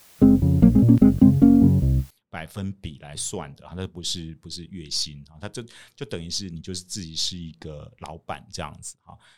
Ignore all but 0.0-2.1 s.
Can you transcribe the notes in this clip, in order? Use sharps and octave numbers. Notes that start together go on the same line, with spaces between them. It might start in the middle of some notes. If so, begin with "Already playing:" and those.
F#1 G#3 C4
F2 C#3
A#1 F#3 A#3
G#3 C4
A#2
A#3 C#4
F#1 G#3 C4
F#2 C#3 G#3 C4
F#1 A#3 C#4
F#2 C#3
C2